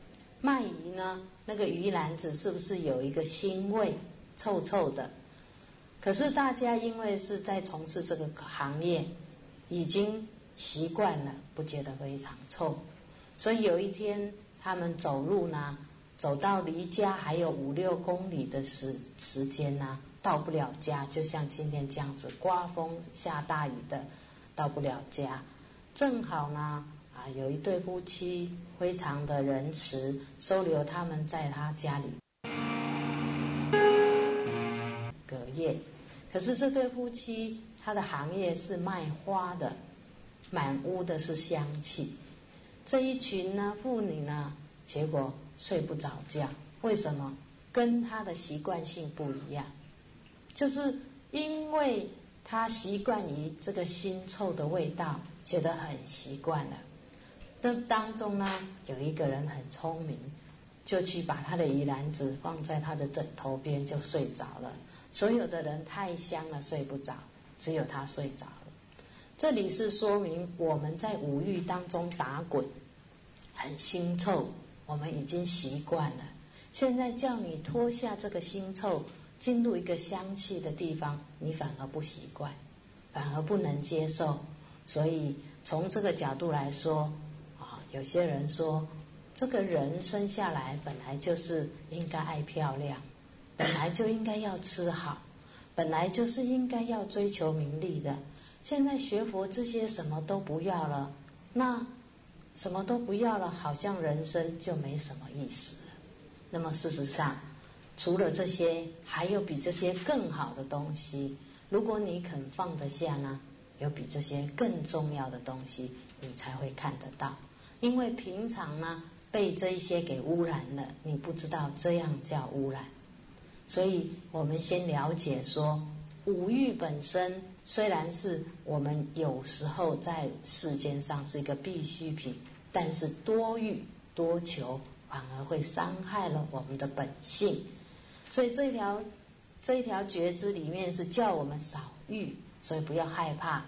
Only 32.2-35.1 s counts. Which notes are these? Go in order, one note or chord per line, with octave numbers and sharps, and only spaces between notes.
D3 A#3
B3 C#4 G#4
A#2